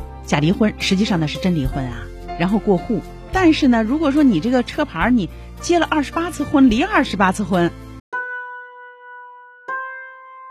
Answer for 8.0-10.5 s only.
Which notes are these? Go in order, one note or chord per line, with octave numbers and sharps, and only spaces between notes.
B4
C5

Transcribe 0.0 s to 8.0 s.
假离婚，实际上呢是真离婚啊，然后过户。但是呢，如果说你这个车牌你结了二十八次婚，离二十八次婚。